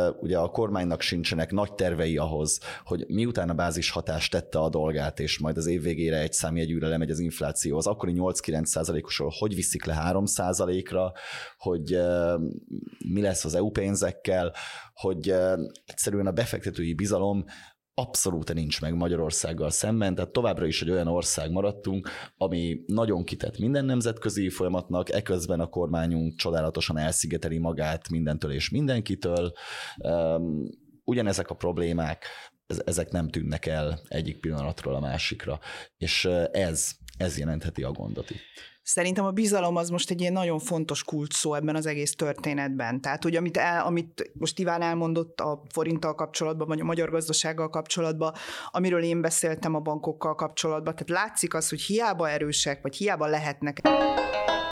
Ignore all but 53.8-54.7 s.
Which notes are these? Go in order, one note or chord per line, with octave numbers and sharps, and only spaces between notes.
C#4 D#4 D#5
G#4
C5
G#3
E4